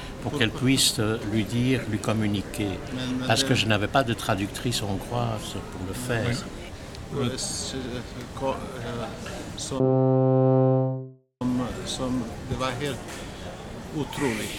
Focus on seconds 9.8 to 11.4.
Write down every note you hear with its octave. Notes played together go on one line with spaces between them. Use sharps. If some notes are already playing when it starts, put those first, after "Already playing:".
Already playing: C3